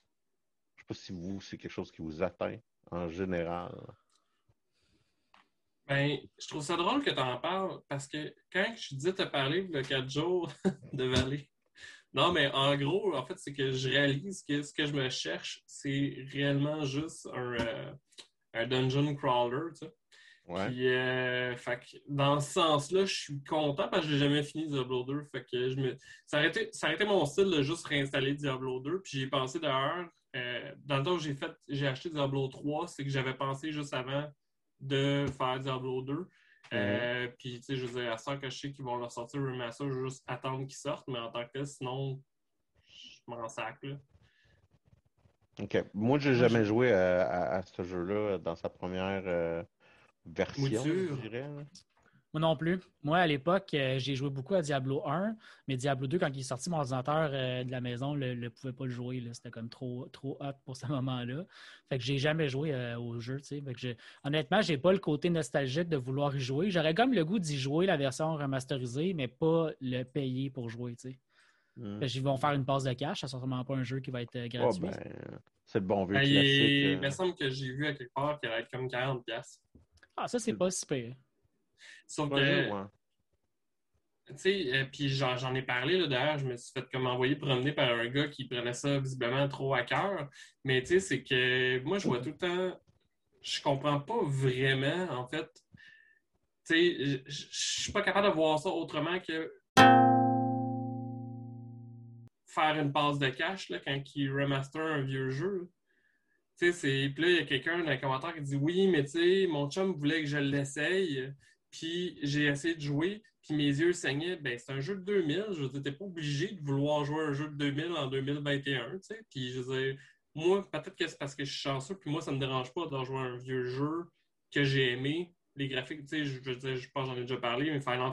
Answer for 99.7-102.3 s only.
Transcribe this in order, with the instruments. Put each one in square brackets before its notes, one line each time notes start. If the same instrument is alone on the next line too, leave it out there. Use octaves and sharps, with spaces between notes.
[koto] A#2 C4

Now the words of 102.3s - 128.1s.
faire une passe de cash là, quand il remaster un vieux jeu. Tu sais, c'est. Puis là, il y a quelqu'un dans les commentaires qui dit Oui, mais tu sais, mon chum voulait que je l'essaye, puis j'ai essayé de jouer, puis mes yeux saignaient. Ben, c'est un jeu de 2000. Je veux dire, t'es pas obligé de vouloir jouer un jeu de 2000 en 2021, tu sais. Puis je veux dire, moi, peut-être que c'est parce que je suis chanceux, puis moi, ça me dérange pas d'en jouer un vieux jeu que j'ai aimé. Les graphiques, tu sais, je veux dire, je pense j'en ai déjà parlé, mais Final